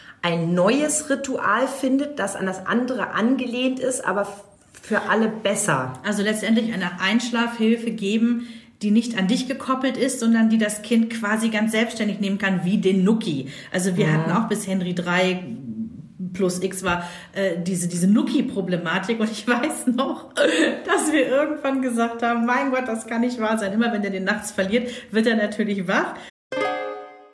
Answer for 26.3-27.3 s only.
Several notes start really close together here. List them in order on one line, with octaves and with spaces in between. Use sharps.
C5 D4 G#4 F#5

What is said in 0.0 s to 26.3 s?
ein neues Ritual findet, das an das andere angelehnt ist, aber für alle besser. Also letztendlich eine Einschlafhilfe geben, die nicht an dich gekoppelt ist, sondern die das Kind quasi ganz selbstständig nehmen kann, wie den Nuki. Also wir hatten auch bis Henry drei plus X war äh, diese, diese Nuki-Problematik. Und ich weiß noch, dass wir irgendwann gesagt haben, mein Gott, das kann nicht wahr sein. Immer wenn er den nachts verliert, wird er natürlich wach